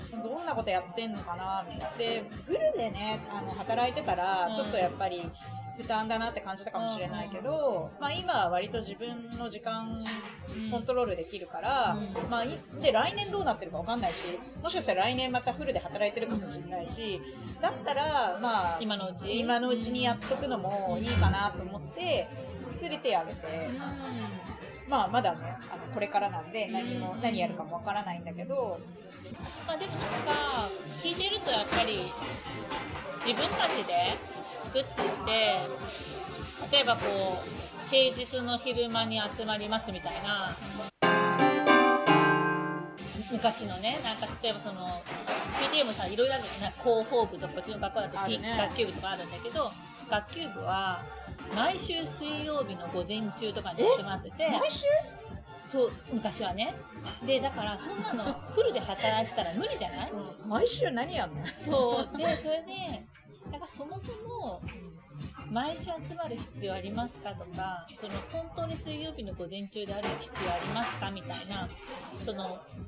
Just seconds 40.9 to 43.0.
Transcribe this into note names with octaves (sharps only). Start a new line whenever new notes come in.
C3 F3 G3 G#3
C4 D4 G4
B3 C4 D#4 G4 D5
D3 F3 D#4 G4 G#5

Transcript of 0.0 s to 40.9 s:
どんなことやってんのかなみたいな。で、フルでね、あの、働いてたら、うん。ちょっとやっぱり負担だなって感じたかもしれないけど、まあ今は割と自分の時間コントロールできるから、うん。まあ、いで、来年どうなってるかわかんないし、もしかしたら来年またフルで働いてるかもしれないし、だったら、まあ、今のうち？今のうちにやっとくのもいいかなと思って、それで手を挙げて、まあまだね、あの、これからなんで何も、何やるかもわからないんだけど、まあでもなんか聞いてるとやっぱり自分たちで作っていって例えばこう平日の昼間に集まりますみたいな